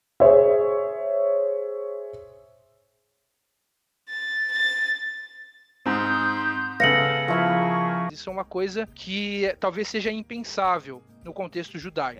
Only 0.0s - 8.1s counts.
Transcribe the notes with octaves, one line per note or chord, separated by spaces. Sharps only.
G#4 C5 C#5 E5
A6
A6
G#2 C4 C6 D#6 G6
C#3 B3 A4 F5 A#6 C#7 F#7
F3 E4 G#4 A#4 F5 C#6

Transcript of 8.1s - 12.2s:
Isso é uma coisa que talvez seja impensável saudável no contexto judaico.